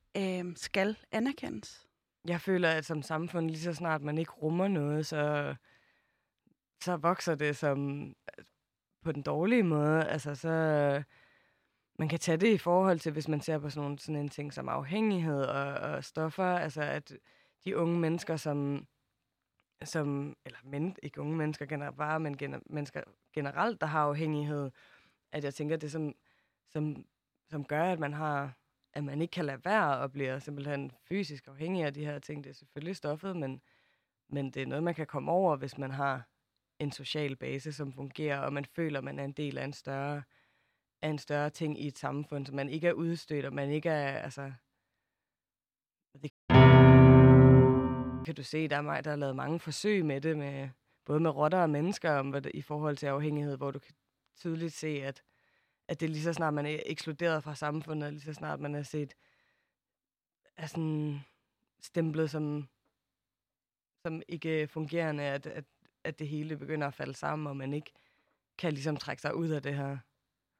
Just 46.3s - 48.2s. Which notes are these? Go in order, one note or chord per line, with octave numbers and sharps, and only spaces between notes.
E2 C3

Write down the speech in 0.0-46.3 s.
øh, skal anerkendes? Jeg føler, at som samfund, lige så snart man ikke rummer noget, så, så vokser det som på den dårlige måde. Altså, så man kan tage det i forhold til, hvis man ser på sådan, nogle, sådan en ting som afhængighed og, og stoffer. Altså, at de unge mennesker, som, som eller men, ikke unge mennesker generelt, bare, men gener, mennesker generelt, der har afhængighed, at jeg tænker, det som, som, som gør, at man har at man ikke kan lade være og bliver simpelthen fysisk afhængig af de her ting. Det er selvfølgelig stoffet, men, men det er noget, man kan komme over, hvis man har en social base, som fungerer, og man føler, man er en del af en større, af en større ting i et samfund, så man ikke er udstødt, og man ikke er, altså... Det